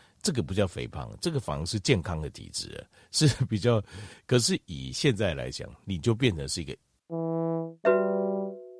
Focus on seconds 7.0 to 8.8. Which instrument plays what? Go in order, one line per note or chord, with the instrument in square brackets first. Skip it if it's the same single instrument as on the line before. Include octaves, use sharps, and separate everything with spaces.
[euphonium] E3
[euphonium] G3 [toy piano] F#4 B4 E5